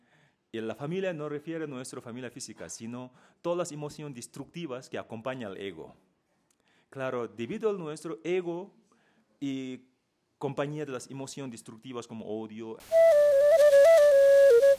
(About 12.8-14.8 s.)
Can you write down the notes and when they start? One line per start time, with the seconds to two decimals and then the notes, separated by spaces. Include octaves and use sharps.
12.92 E5
13.12 D5
13.32 C#5
13.41 D5
13.52 E5
13.58 C#5
13.61 D5
13.71 C#5
13.85 E5
13.98 D5
14.12 C#5
14.50 A#4
14.61 C#5